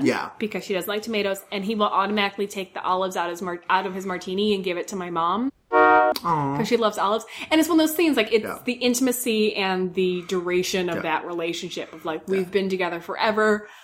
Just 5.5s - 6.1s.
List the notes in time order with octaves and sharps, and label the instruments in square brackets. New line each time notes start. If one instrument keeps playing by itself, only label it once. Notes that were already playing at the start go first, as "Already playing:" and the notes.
[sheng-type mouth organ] D#4 F#4 A#4